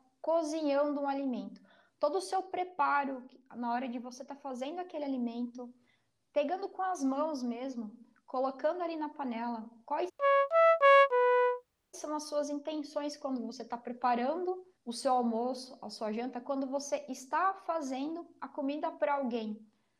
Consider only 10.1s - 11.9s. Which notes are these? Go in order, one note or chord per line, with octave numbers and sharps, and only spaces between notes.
C#5
E5
C#5
B4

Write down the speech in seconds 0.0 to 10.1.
cozinhando um alimento, todo o seu preparo na hora de você estar tá fazendo aquele alimento, pegando com as mãos mesmo, colocando ali na panela, quais